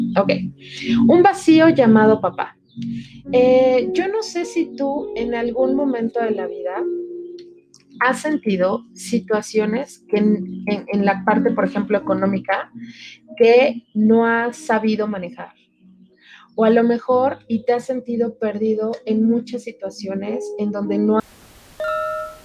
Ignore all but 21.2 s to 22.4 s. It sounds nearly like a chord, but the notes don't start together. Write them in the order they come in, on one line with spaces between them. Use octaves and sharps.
D#5 F6 E6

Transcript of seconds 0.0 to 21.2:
ok. Un vacío llamado papá. Eh, yo no sé si tú en algún momento de la vida has sentido situaciones que en la parte, por ejemplo, económica, que no has sabido manejar o a lo mejor y te has sentido perdido en muchas situaciones en donde no